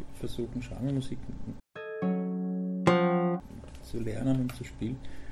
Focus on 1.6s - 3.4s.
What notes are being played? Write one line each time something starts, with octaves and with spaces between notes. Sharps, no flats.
A4 D#5 G#6
F#3 C#4 C#5
F3 F#5 G5 C#6